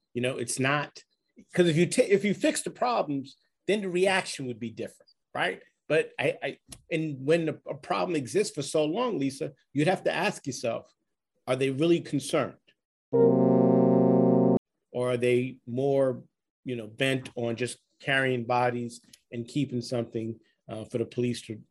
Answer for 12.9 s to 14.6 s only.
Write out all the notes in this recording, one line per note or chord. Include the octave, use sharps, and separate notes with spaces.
C3 F#3 A#3 A#4